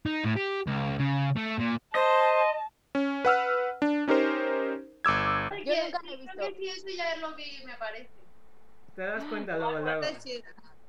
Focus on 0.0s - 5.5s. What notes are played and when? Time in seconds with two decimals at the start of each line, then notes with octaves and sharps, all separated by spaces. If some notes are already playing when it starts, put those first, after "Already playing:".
0.06 D#4
0.25 A2
0.36 G4
0.67 C#2
0.99 C#3
1.36 A3
1.58 A#2
1.95 C5 D#5 A5 C6
2.95 C#4
3.25 B4 F#5 E6 F6
3.82 D4
4.08 C#4 D#4 G4 A#4 C5
5.05 G1 D6 E6 G#6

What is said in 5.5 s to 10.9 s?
sé Yo que, nunca he creo visto. que sí, eso ya lo vi, me parece. Te das cuenta luego, luego.